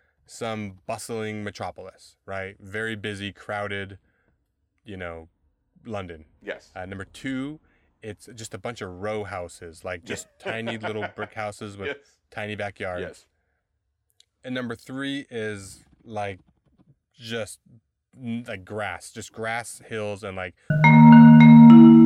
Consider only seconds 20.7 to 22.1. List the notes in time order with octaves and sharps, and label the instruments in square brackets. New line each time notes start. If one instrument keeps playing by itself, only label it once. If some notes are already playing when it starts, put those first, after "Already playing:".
Already playing: [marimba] D#3
A#3
D#3
A#3
E4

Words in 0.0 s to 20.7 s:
some bustling metropolis, right? Very busy, crowded, you know, London. yes. Uh, number two, it's just a bunch of row houses, like just tiny little brick houses with yes. tiny backyards. Yes. And number three is like just like grass, just grass hills and like